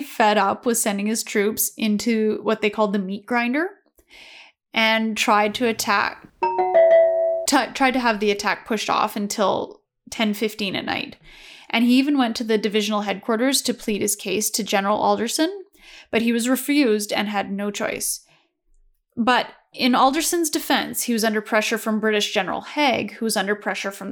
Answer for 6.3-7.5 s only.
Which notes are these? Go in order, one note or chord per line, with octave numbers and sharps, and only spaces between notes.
F#4 A#5
F#4 F#5
C#5 E5
C#5 E5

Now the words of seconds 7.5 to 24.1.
t- tried to have the attack pushed off until 10:15 at night. And he even went to the divisional headquarters to plead his case to General Alderson, but he was refused and had no choice. But in Alderson's defense, he was under pressure from British General Haig, who was under pressure from